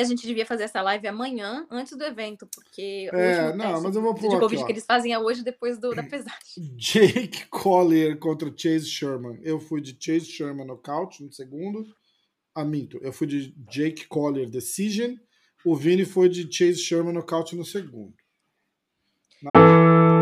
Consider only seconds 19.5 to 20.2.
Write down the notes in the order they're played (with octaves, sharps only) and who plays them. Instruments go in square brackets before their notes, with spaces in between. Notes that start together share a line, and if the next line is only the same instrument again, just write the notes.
[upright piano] E3 A4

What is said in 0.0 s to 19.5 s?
a gente devia fazer essa live amanhã, antes do evento, porque É, hoje não, mas eu vou de aqui, Covid que eles fazem é hoje depois do, da pesagem. Jake Collier contra Chase Sherman. Eu fui de Chase Sherman nocaute no segundo. Ah, minto. Eu fui de Jake Collier decision. O Vini foi de Chase Sherman nocaute no segundo. Na